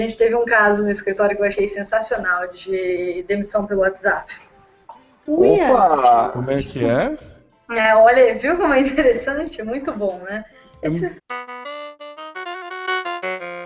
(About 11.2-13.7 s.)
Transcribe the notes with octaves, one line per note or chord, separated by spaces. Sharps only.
B3
B3
D4
D4
D#4
F#4
F4
F#4
F4
F#4
F#4
F4
F#3
F3